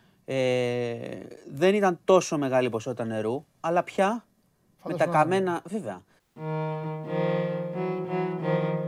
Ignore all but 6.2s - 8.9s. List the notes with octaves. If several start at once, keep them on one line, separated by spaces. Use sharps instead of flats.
D#3
D#3 F3
E3 F#3
E3 F#3
D#3 F3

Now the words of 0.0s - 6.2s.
Ε, δεν ήταν τόσο μεγάλη ποσότητα νερού, αλλά πια με τα, καμένα, βέβαια,